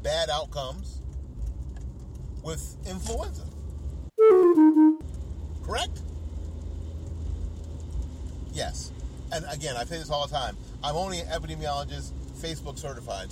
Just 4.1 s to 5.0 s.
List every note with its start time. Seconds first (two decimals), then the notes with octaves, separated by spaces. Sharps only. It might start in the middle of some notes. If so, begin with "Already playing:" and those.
4.19 A4
4.31 F#4
4.43 F4
4.56 D#4
4.75 D#4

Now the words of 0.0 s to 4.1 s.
bad outcomes with influenza.